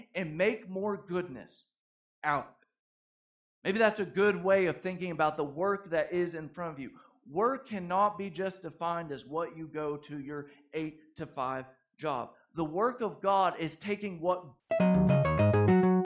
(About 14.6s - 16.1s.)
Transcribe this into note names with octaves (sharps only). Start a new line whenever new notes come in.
E5
F#3 D#5
D#2
C#3 D#5
D#2 C#5
G#2 D#5
G#2 G#4
F#3 F#4
F#3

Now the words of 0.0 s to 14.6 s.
and make more goodness out. Maybe that's a good way of thinking about the work that is in front of you. Work cannot be just defined as what you go to your eight to five job. The work of God is taking what